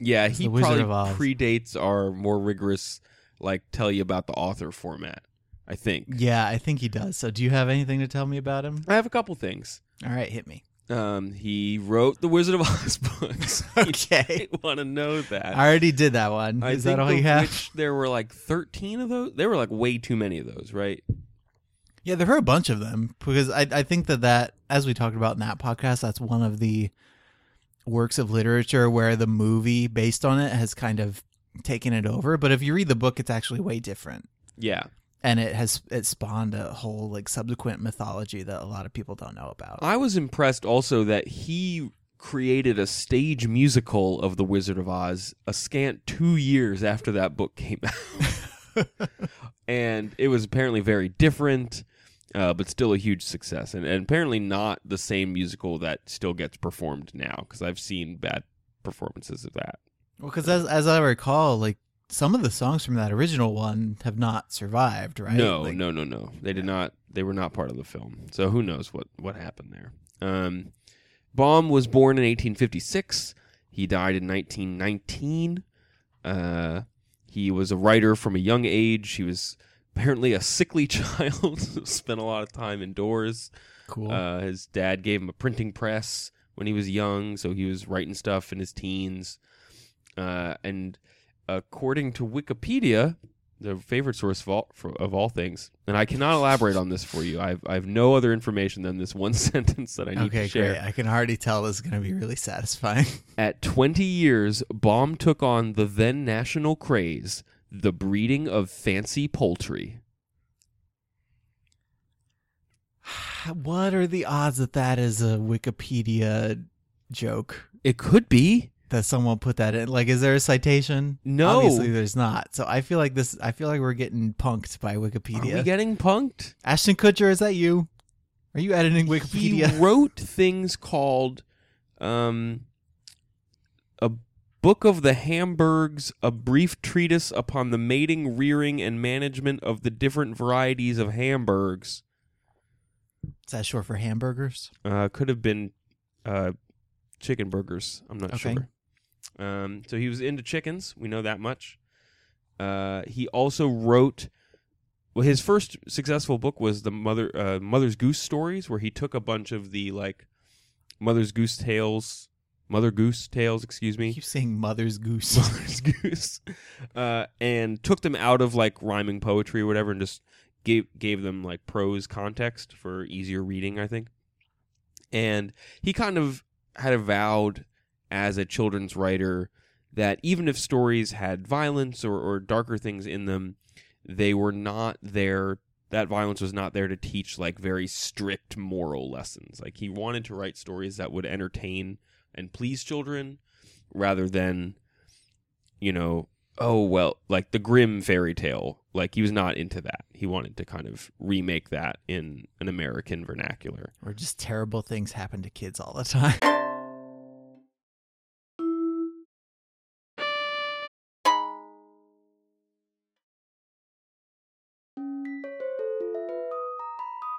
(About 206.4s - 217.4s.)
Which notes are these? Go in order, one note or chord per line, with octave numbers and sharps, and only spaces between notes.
C3 D4 A5 C6
E4
D5
G#3 D#4 B5
C#4
B6
C#5
C5
A4
F4
E5
B4
D#6
A#5
B5
D#6